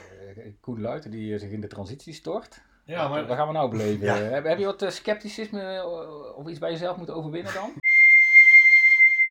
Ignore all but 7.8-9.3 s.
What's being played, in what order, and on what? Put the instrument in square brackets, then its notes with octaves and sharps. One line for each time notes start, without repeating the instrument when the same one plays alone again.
[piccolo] C7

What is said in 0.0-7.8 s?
uh, Koen Luiten die zich in de transitie stort. Ja, maar... Waar gaan we nou beleven? Ja. Heb, heb, je wat scepticisme of iets bij jezelf moeten overwinnen dan?